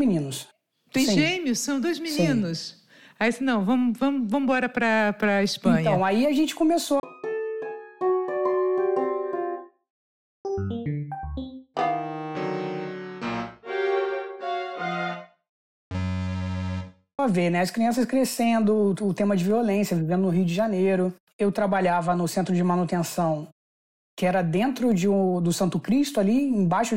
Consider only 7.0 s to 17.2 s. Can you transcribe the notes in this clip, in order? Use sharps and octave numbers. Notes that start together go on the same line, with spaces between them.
D#6
A4
G#5
F#4
D5
C6
G4
C4
F4
G4
G2
A#3
D3
G5
D2
C4
D#3 E3 B3 F5
D3 F#3 C4
B1 A#2 A#3
F#4 G4 A#4 C#5 F5 G5
F#4 C#5 F5
F3 D#5 F5 F#5 C6
F#2 F#3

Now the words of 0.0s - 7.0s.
meninos. Tem Sim. gêmeos? São dois meninos? Sim. Aí disse, não, vamos, vamos, vamos embora para a Espanha. Então, aí a gente começou